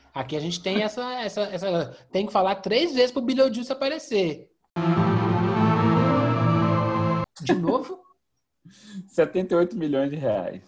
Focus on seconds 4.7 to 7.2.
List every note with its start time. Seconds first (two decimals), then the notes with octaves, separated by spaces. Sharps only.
4.76 E3 F3
4.96 A2 G3
5.16 A2 F3
5.29 F3
5.37 A2
5.43 G3
5.56 E3 A3
5.76 E3 A#3
5.96 A#2 C4
6.10 D4
6.16 A#2
6.23 E4
6.36 E3 D5
6.49 D5
6.55 A2
6.62 C5
6.76 A2
6.96 E3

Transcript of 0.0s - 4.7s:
Aqui a gente tem essa, essa, essa. Tem que falar três vezes para o Bilhões aparecer.